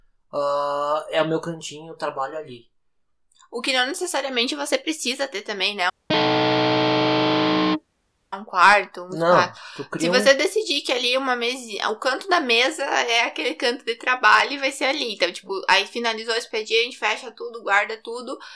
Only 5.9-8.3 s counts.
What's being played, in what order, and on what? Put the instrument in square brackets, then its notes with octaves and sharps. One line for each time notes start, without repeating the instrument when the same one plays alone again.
[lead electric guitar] D#4 A4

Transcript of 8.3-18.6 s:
Um quarto, um Não, quarto. Se um- você decidir que ali uma mesinha, o canto da mesa é aquele canto de trabalho e vai ser ali. Então, tipo, aí finalizou o expediente, fecha tudo, guarda tudo